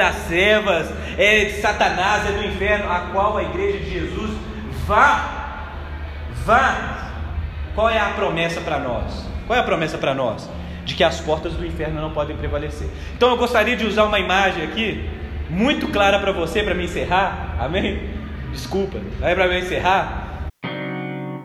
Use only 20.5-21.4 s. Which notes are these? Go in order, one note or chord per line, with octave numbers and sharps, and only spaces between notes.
C#3 F#3 C4 D4 D#4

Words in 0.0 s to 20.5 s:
das trevas, é Satanás, é do inferno, a qual a igreja de Jesus vá, vá. Qual é a promessa para nós? Qual é a promessa para nós? de que as portas do inferno não podem prevalecer. Então eu gostaria de usar uma imagem aqui, muito clara para você, para me encerrar, amém? Desculpa, aí para me encerrar,